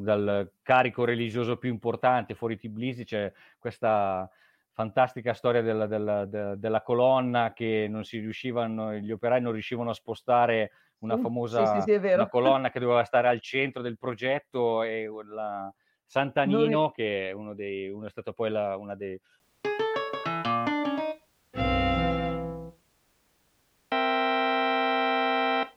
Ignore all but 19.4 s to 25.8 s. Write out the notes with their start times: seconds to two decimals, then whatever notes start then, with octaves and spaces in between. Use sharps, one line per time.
19.65 G#4
19.79 A4
19.96 C#5
20.13 C#5
20.25 E3
20.45 A#2
20.67 D4
20.85 C#4
20.97 D#4
21.55 B1 F#2 C4 F5
21.94 E3
23.92 C4 A#4 E5 G5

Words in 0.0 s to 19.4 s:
dal carico religioso più importante, fuori Tbilisi c'è questa fantastica storia della, della, della, della, colonna che non si riuscivano, gli operai non riuscivano a spostare una famosa sì, sì, sì, una colonna che doveva stare al centro del progetto e la Sant'Anino, non... che è, uno dei, uno è stato poi la, una dei,